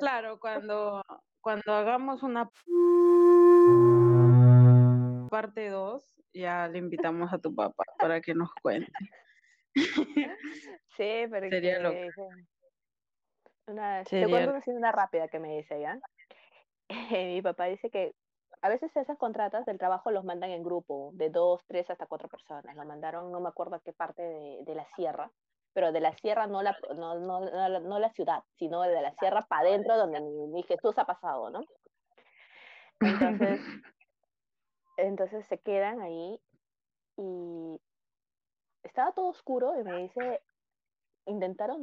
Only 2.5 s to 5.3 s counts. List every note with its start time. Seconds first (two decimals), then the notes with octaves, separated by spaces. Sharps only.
2.68 F4
3.67 B2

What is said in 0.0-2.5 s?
claro, cuando, cuando hagamos una